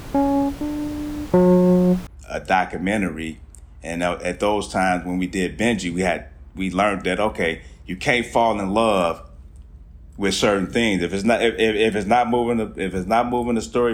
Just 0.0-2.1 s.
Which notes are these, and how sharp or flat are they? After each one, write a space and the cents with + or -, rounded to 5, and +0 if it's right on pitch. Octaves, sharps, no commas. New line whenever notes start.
C#4 +10
D4 +20
F#3 -40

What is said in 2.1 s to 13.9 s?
a documentary. And uh, at those times when we did Benji, we had we learned that okay, you can't fall in love with certain things. If it's not if, if it's not moving the, if it's not moving the story